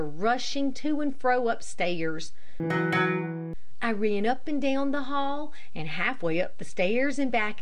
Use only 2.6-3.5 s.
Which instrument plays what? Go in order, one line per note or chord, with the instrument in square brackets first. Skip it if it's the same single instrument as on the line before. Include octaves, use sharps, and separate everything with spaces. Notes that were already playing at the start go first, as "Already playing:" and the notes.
Already playing: [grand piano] E3
[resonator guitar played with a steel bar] F#3
F#3